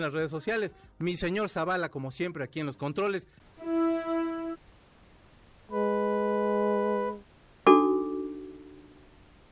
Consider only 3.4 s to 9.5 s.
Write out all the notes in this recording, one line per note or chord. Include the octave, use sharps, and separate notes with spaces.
E4
G#3 B4
D4 D#4 F#4 A4 D6